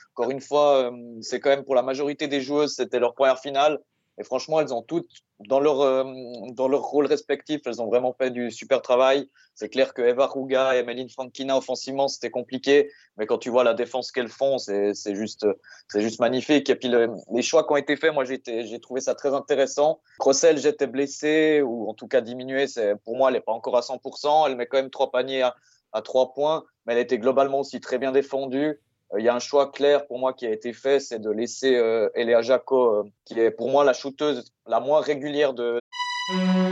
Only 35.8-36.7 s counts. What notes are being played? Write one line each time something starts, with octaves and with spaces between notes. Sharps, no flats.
B5
F#3